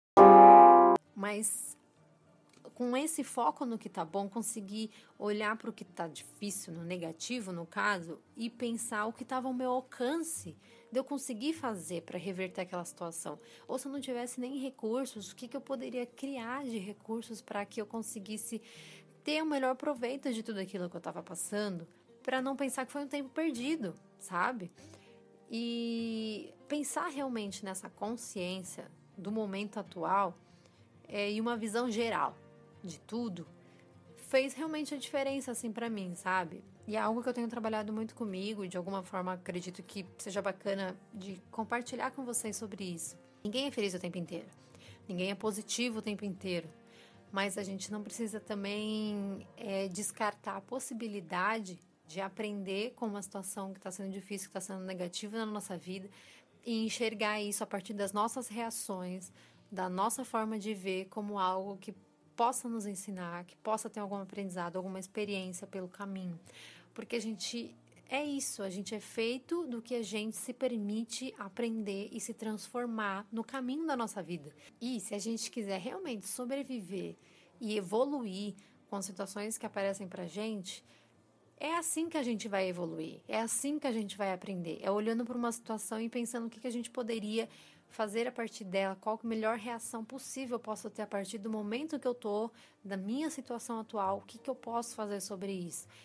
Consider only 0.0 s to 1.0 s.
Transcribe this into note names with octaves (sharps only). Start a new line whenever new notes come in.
G3 C4 F4 G#4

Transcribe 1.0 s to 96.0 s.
mas com esse foco no que tá bom, conseguir olhar para o que tá difícil, no negativo, no caso, e pensar o que estava ao meu alcance de eu conseguir fazer para reverter aquela situação. Ou se eu não tivesse nem recursos, o que, que eu poderia criar de recursos para que eu conseguisse ter o melhor proveito de tudo aquilo que eu estava passando, para não pensar que foi um tempo perdido, sabe? E pensar realmente nessa consciência do momento atual é, e uma visão geral de tudo fez realmente a diferença assim para mim, sabe? E é algo que eu tenho trabalhado muito comigo de alguma forma acredito que seja bacana de compartilhar com vocês sobre isso. Ninguém é feliz o tempo inteiro. Ninguém é positivo o tempo inteiro. Mas a gente não precisa também é, descartar a possibilidade de aprender com uma situação que está sendo difícil, que está sendo negativa na nossa vida e enxergar isso a partir das nossas reações, da nossa forma de ver como algo que possa nos ensinar, que possa ter algum aprendizado, alguma experiência pelo caminho. Porque a gente é isso, a gente é feito do que a gente se permite aprender e se transformar no caminho da nossa vida. E se a gente quiser realmente sobreviver e evoluir com as situações que aparecem pra gente, é assim que a gente vai evoluir, é assim que a gente vai aprender. É olhando para uma situação e pensando o que, que a gente poderia fazer a partir dela, qual a melhor reação possível eu posso ter a partir do momento que eu tô, da minha situação atual, o que, que eu posso fazer sobre isso.